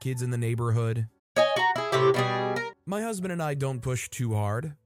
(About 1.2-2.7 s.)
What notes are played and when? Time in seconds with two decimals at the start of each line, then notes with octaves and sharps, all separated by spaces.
1.36 C#5 D#5 G#5
1.56 F#4 A#5
1.76 E4 G#4
1.92 A2 C3 E4 G4
2.14 B2 G3 G#4
2.56 A#4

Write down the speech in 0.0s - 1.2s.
kids in the neighborhood.